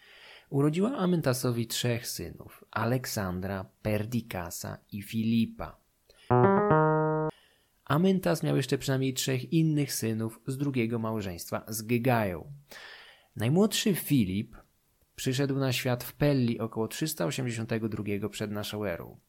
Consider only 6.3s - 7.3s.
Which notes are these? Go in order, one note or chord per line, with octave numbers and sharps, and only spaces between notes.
B2
G3
G#3
D#3